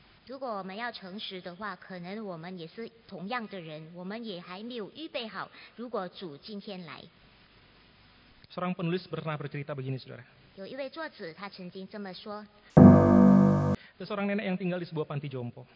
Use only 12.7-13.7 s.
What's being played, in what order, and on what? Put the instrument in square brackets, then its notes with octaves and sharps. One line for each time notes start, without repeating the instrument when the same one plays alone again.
[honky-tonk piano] G1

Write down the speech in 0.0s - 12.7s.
”如果我们要诚实的话，可能我们也是同样的人，我们也还没有预备好。如果主今天来，Seorang penulis pernah bercerita begini saudara. 有一位作者他曾经这么说：